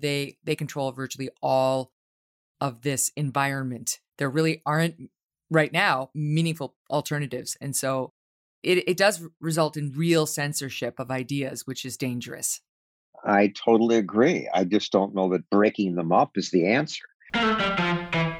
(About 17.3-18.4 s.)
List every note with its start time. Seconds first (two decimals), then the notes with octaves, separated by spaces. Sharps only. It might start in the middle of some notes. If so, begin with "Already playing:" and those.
17.35 A#3
17.43 A3
17.60 G3
17.79 F3
18.14 E3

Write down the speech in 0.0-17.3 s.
they they control virtually all of this environment. There really aren't right now meaningful alternatives. And so it, it does result in real censorship of ideas, which is dangerous. I totally agree. I just don't know that breaking them up is the answer.